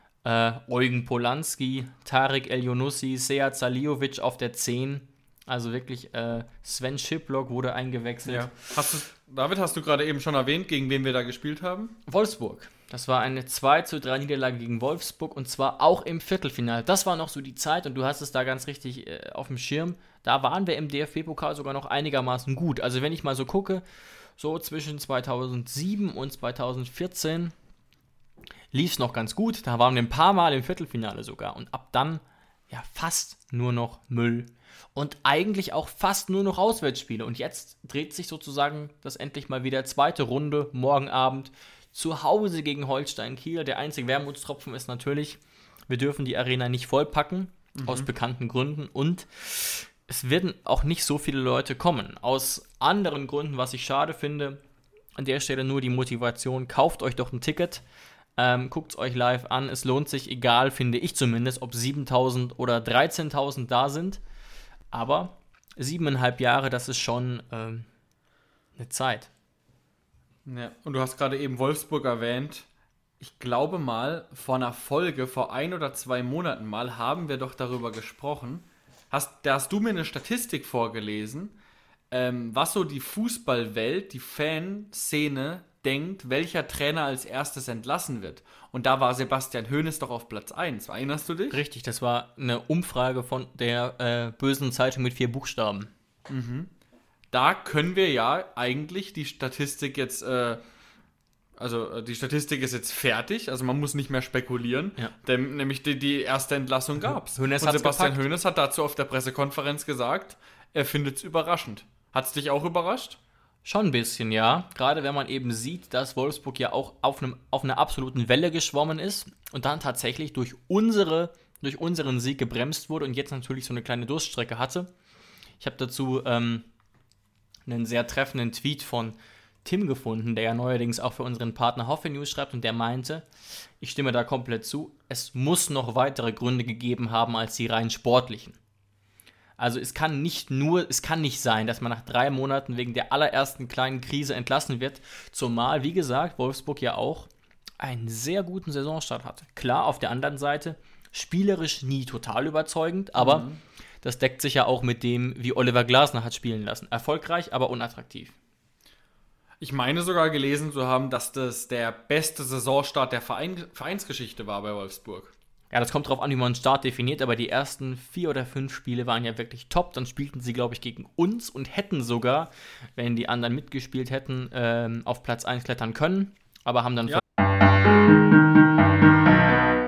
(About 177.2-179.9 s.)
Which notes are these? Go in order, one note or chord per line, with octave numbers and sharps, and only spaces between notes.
G2
G2
G#3
D#3
D#3
D#3
G2
D#3
B1
B3